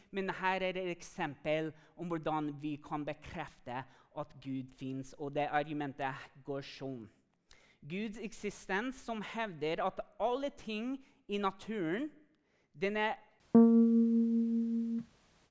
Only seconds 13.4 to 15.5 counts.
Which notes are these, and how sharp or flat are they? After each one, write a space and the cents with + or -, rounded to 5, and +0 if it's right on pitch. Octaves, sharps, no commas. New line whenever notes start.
A#3 -25